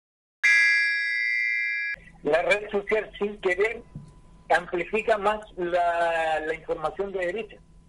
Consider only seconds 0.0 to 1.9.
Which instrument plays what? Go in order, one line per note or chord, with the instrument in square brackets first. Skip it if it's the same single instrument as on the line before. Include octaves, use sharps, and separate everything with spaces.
[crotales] G#6 B6 C7 D7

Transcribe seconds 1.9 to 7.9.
la red social sin querer amplifica más la, la información de derecha.